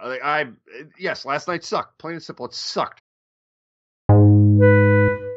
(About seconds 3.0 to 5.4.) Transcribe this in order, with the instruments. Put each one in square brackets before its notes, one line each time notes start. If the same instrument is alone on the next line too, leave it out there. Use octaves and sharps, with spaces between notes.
[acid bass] G#2
[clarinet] B4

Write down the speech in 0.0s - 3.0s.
I, I yes, last night sucked. Plain and simple, it sucked.